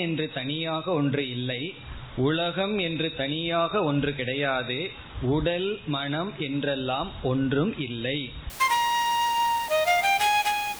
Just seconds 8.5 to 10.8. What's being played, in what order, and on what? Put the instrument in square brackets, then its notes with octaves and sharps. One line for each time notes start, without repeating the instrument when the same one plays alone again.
[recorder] C6
A#5
D#5
F5
G5
G#5
G#5